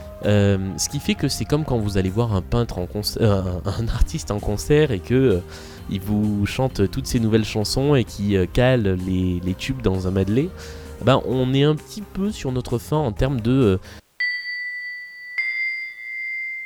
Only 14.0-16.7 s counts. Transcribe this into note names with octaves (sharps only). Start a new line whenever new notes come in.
B6
C7